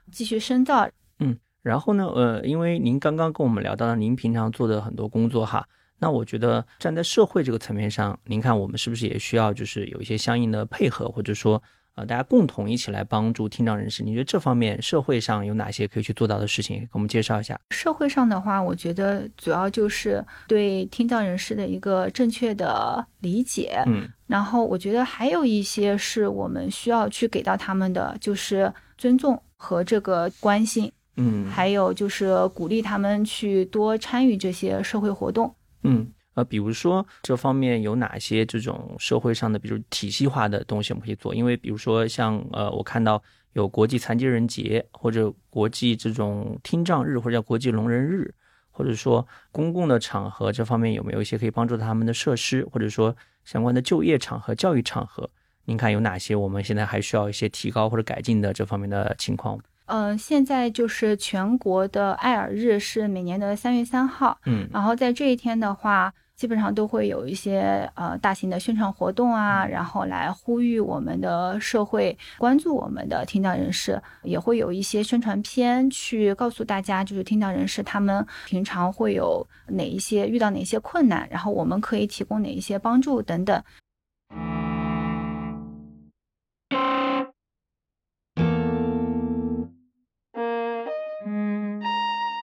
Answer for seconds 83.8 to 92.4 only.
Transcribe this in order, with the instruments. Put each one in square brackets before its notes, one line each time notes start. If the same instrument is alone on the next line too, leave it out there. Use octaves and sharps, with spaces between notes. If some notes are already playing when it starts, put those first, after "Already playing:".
[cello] D2 E3
[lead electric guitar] C#4 C5
[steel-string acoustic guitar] E2 A#3 A4
[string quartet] A#3
D#5
G#3
A#5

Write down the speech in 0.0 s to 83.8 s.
继续深造。嗯然后呢，呃，因为您刚刚跟我们聊到了您平常做的很多工作哈，那我觉得站在社会这个层面上，您看我们是不是也需要就是有一些相应的配合，或者说呃大家共同一起来帮助听障人士？你觉得这方面社会上有哪些可以去做到的事情？给我们介绍一下。社会上的话，我觉得主要就是对听障人士的一个正确的理解，嗯，然后我觉得还有一些是我们需要去给到他们的，就是尊重和这个关心。嗯，还有就是鼓励他们去多参与这些社会活动。嗯，呃，比如说这方面有哪些这种社会上的，比如体系化的东西我们可以做？因为比如说像呃，我看到有国际残疾人节，或者国际这种听障日，或者叫国际聋人日，或者说公共的场合这方面有没有一些可以帮助他们的设施，或者说相关的就业场合、教育场合？您看有哪些我们现在还需要一些提高或者改进的这方面的情况？嗯，现在就是全国的爱尔日是每年的三月三号，嗯，然后在这一天的话，基本上都会有一些呃大型的宣传活动啊，然后来呼吁我们的社会关注我们的听障人士，也会有一些宣传片去告诉大家，就是听障人士他们平常会有哪一些遇到哪些困难，然后我们可以提供哪一些帮助等等。